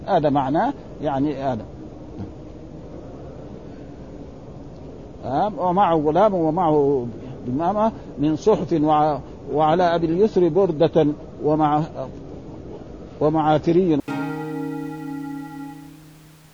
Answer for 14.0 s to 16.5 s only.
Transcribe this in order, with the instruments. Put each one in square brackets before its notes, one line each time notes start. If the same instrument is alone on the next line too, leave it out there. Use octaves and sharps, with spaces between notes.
[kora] D#3 A#4 [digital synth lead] C#4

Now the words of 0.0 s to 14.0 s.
هذا معناه يعني هذا. ومعه غلام ومعه إمامة من صحف وعلى أبي اليسر بردة ومع ومعافري